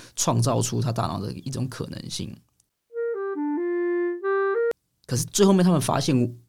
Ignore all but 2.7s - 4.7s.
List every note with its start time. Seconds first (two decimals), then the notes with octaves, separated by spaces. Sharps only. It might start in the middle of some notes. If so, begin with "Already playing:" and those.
2.93 A#4
3.14 G4
3.36 D4
3.57 F4
4.22 G4
4.55 A#4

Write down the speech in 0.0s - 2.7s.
创造出他大脑的一种可能性。